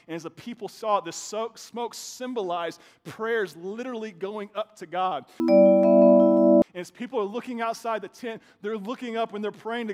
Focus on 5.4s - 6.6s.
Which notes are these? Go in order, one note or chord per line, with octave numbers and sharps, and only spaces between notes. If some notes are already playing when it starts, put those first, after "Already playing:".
Already playing: B3 E4
G3 D5
E4
B3 E5
B3
E4
E4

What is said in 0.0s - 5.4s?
And as the people saw it, the smoke symbolized prayers literally going up to God.